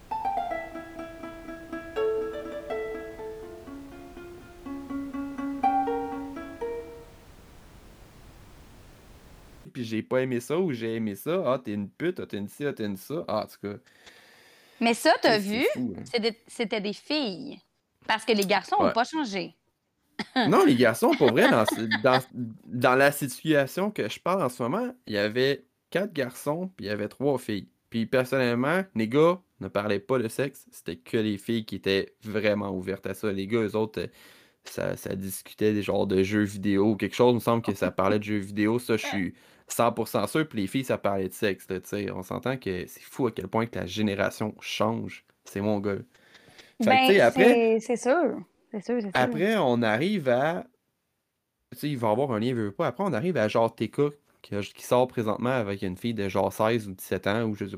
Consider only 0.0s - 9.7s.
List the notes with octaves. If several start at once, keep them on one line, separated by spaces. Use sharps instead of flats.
A5
G5
F5
E4 E5
E4
E4
E4
E4
E4
A4 C#5
E4
D5
E4
D5
A4 E5
E4
A4
F4
C#4
F4
F4
F4
C#4
C#4
C#4
C#4
C#4 G5
A#4
C#4
E4
A#4